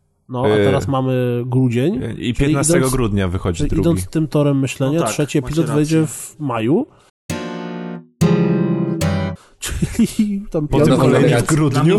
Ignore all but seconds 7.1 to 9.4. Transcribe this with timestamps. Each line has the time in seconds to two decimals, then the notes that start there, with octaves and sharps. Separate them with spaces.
7.30 F3 A#3 D4 D#4 F#4
8.21 C#3 E3 F3 G3 G#3
9.01 F#2 D#3 E3 G3 B4 D5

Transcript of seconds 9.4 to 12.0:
czyli tam piąty- kolejny w Dla Dla mnie grudniu.